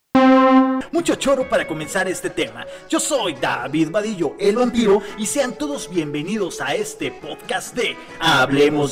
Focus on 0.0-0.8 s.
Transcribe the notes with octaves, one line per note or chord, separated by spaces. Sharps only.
C4